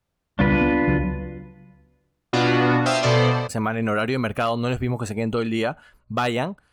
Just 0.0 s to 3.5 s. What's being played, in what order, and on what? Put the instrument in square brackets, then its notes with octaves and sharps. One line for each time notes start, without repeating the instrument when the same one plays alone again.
[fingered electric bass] C#2 G3 B3 [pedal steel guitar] D4 F4 B4
[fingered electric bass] B3
C#2 F#3
[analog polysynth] B2 B3 D4 F4 F#4
C5 E5 F5 G5 D#6 E6
B2 B3 A4 C5 D5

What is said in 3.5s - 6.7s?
semana en horario de mercado, no les vimos que se queden todo el día, vayan.